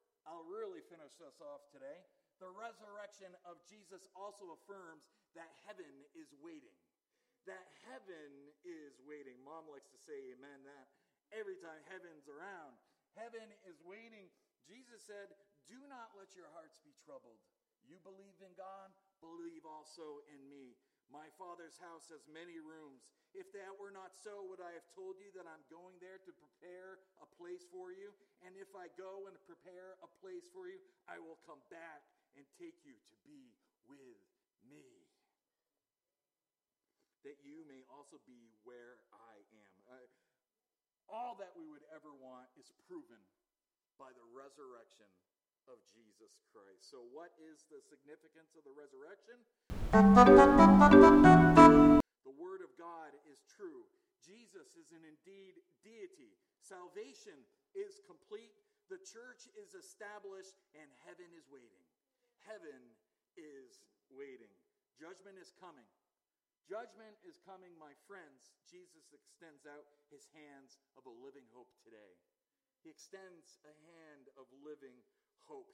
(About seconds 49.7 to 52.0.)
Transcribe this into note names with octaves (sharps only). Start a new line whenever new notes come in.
G3 A3
B3
B3 D4 G4 C#5
C#4
G3 E4
D4
B3 D4 G4 C#5
E4
E3 F#4
B3 D4 E4 A4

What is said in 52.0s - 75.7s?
The Word of God is true. Jesus is an indeed deity. Salvation is complete. The church is established, and heaven is waiting. Heaven is waiting. Judgment is coming. Judgment is coming, my friends. Jesus extends out his hands of a living hope today. He extends a hand of living hope.